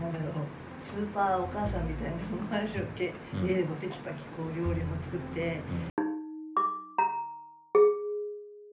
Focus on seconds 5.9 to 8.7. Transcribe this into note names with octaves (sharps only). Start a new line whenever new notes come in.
D#4
D6
A#5
G#4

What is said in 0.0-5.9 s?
なんだろうスーパーお母さんみたいに思われるわけ、うん。家もテキパキこう料理も作って